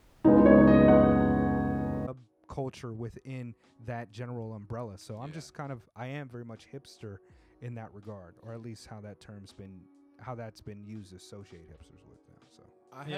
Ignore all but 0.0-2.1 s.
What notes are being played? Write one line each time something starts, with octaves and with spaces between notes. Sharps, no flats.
C#2 C#3 G#3 B3 D#4
C#5
D#5
F#5